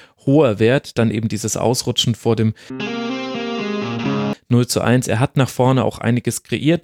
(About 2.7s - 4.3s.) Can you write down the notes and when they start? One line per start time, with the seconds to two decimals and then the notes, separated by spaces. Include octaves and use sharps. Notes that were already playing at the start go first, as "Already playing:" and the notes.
Already playing: C3
2.80 G#3
2.87 A#3
3.10 C4
3.35 A#3
3.58 G#3
3.82 A#2
3.99 A#2
4.04 G#2 C#3